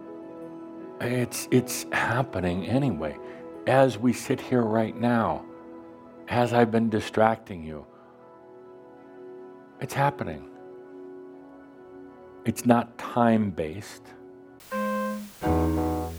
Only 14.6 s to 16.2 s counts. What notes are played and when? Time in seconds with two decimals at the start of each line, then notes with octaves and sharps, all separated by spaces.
14.72 G#3 C5
15.42 E2 B2 D#4
15.76 B2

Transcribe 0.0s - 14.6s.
It's, it's happening anyway. As we sit here right now, as I've been distracting you, it's happening. It's not time based.